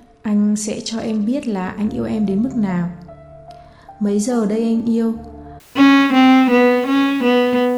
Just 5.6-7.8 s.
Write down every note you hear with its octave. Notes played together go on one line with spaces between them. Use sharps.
C#4
C4
B3
C#4
B3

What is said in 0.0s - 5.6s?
Anh sẽ cho em biết là anh yêu em đến mức nào. Mấy giờ đây anh yêu?